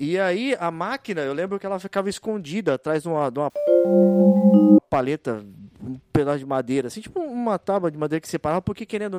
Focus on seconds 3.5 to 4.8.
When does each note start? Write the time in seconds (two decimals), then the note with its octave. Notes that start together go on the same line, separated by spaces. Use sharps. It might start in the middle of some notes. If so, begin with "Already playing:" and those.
3.56 D5
3.67 F4 C5
3.85 G3
4.02 G3
4.20 G#3
4.36 G#3
4.54 D#4